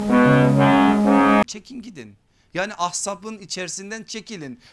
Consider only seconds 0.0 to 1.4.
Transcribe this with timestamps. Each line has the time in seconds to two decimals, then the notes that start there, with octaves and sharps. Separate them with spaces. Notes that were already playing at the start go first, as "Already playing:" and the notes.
Already playing: G#3
0.09 B2 B3
0.25 C#3
0.41 G#3
0.56 F#2 C#4
0.72 G#3
0.88 G#3
1.04 G#2 C#4
1.20 G#3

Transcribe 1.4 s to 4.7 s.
çekin gidin. Yani ahsabın içerisinden çekilin.